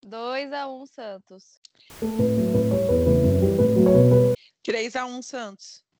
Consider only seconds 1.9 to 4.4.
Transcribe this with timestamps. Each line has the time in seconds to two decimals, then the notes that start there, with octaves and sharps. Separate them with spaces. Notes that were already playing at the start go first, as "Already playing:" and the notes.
2.02 A3 A4
2.19 A2 B4
2.37 F#3 A3
2.54 A2 B4
2.71 G3 C#5
2.89 E2 B4
3.06 C#3 E3 A3 B4
3.24 F#2
3.42 E3 G3
3.59 A2 B4
3.76 F#3 A3
3.86 C#5
3.94 B2 B4
4.11 G3 B4